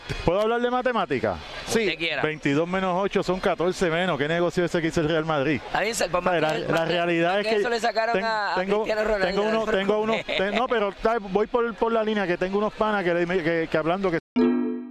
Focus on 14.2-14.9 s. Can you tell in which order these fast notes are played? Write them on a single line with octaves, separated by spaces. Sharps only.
B3 A4 F4 D4